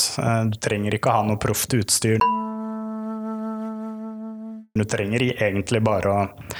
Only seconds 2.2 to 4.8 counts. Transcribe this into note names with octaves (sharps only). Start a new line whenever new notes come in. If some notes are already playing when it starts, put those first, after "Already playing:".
A3 B5